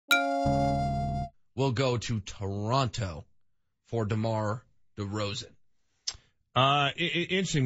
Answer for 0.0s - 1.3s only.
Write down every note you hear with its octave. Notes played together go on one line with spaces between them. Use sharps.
C#4 F5 F6 D7
D#1 C#3 G#3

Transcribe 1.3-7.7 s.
will go to Toronto for DeMar DeRozan. Uh, interesting.